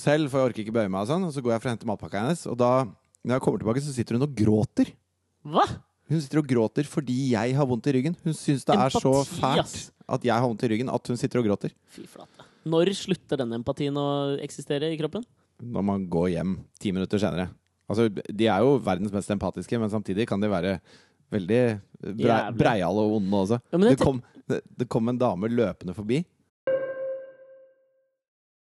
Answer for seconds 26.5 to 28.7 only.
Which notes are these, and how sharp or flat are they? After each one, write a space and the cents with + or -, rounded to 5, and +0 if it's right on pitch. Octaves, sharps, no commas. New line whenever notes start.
C5 +25